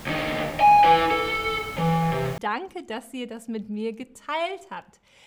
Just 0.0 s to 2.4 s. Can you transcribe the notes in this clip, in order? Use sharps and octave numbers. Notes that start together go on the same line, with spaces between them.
C#2 D#3
G#5
E4 B4
A4
E3
C3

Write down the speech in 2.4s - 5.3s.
Danke, dass ihr das mit mir geteilt habt.